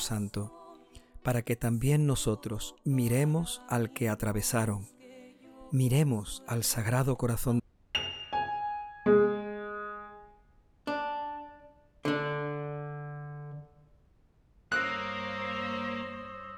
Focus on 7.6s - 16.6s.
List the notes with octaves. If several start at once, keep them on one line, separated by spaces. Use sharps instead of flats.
F7
G#5
G#3
D4
D3 D4
G2 A#3 C5 C#5 D#6 E6 F#6 A#6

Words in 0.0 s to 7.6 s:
Santo, para que también nosotros miremos al que atravesaron, miremos al Sagrado Corazón